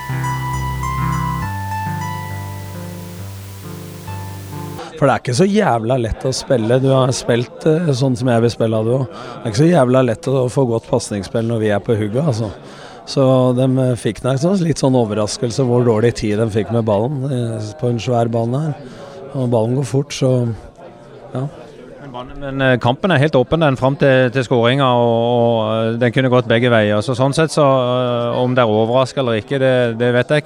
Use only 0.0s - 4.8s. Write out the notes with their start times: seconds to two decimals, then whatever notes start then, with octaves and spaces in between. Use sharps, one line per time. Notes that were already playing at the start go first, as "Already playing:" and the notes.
Already playing: C2 A5 B5
0.09 C3 E3
0.24 B5
0.53 C2 B5
0.83 C6
0.98 C3 E3
1.12 B5
1.42 G2 A5
1.71 A5
1.86 D3 F3
2.01 B5
2.30 G2
2.75 D3 F3
3.19 G2
3.63 D3 F3
4.07 G2 A5
4.52 D3 F3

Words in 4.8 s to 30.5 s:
For det er ikke så jævla lett å spille. Du har spilt uh, sånn som jeg vil spille, du òg. Det er ikke så jævla lett å få godt pasningsspill når vi er på hugget, altså. Så de eh, fikk nok sånn- litt sånn overraskelse hvor dårlig tid de fikk med ballen eh, på en svær bane her. Og ballen går fort, så Men Men eh, kampen er helt åpen den fram til, til skåringa, og, og eh, den kunne gått begge veier. Så sånn sett så eh, Om det er overraska eller ikke, det, det, vet jeg